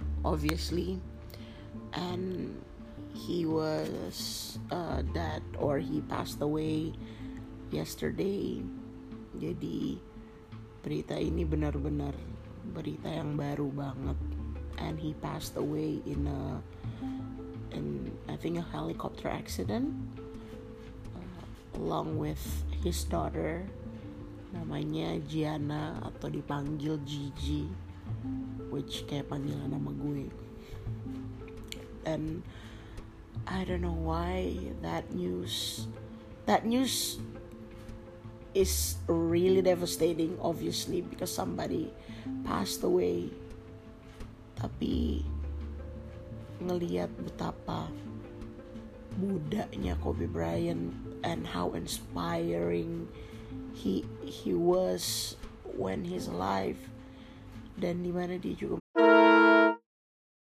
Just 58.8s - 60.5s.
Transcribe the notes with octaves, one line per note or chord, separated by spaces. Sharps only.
A3 E4 A#4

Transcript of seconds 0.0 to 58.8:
obviously. And he was uh, dead or he passed away yesterday. Jadi berita ini benar-benar berita yang baru banget. And he passed away in a in I think a helicopter accident uh, along with his daughter namanya Gianna atau dipanggil Gigi which kayak panggilan nama gue and I don't know why that news that news is really devastating obviously because somebody passed away. Tapi ngelihat betapa mudanya Kobe Bryant and how inspiring he he was when he's alive dan di mana dia juga